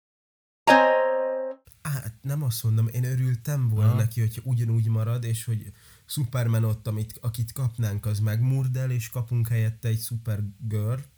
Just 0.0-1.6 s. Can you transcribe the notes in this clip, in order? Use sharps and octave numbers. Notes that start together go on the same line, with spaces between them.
C4 C5 C#5 D#5 G#5 A#5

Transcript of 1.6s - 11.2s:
Hát nem azt mondom, én örültem volna Aha. neki, hogyha ugyanúgy marad, és hogy Superman ott, amit, akit kapnánk, az megmurdel, és kapunk helyette egy Supergirl,